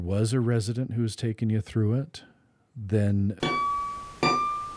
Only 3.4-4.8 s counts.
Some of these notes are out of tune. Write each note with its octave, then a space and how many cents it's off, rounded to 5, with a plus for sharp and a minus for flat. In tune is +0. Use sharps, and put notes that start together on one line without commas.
D6 -45
D6 +20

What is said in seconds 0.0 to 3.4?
was a resident who was taking you through it, then